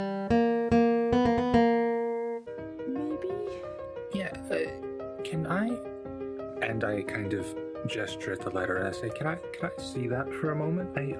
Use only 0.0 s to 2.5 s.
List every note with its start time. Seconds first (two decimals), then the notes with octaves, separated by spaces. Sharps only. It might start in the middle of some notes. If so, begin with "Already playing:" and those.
Already playing: G3
0.30 A#3
0.72 A#3
1.13 B3
1.25 A#3
1.38 B3
1.54 A#3